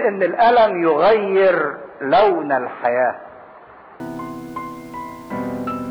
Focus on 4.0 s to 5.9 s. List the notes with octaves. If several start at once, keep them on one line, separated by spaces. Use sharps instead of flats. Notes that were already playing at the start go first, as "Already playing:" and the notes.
Already playing: C3 E3 B3 F#6
C6
C6
B5
E2 B2 G3 C4 B5
E6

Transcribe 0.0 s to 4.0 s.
إن الألم يغير لون الحياة.